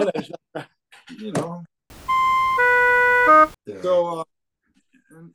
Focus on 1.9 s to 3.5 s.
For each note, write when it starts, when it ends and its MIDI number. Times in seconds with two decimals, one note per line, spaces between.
2.09 2.56 84
2.58 3.27 71
3.27 3.43 63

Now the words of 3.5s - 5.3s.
so uh and,